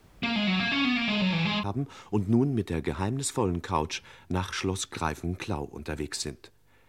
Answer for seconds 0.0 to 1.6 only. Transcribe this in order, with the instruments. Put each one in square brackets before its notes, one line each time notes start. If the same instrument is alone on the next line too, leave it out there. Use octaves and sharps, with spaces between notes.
[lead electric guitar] A#3
G#3
F#3
A#3
C#4
B3
A#3
G#3
F#3
E3
G#3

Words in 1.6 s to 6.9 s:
haben und nun mit der geheimnisvollen Couch nach Schloss Greifenklau unterwegs sind.